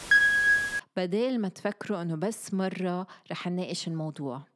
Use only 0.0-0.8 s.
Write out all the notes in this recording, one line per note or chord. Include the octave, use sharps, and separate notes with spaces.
G#6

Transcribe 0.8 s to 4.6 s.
بدل ما تفكروا أنه بس مرة رح نناقش الموضوع.